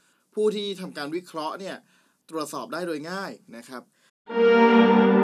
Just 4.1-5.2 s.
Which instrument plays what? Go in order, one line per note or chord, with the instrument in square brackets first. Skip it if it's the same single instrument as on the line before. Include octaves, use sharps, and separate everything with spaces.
[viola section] G3 A#3 B3 D4 A#4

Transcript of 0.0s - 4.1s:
ผู้ที่ทำการวิเคราะห์เนี่ยตรวจสอบได้โดยง่ายนะครับ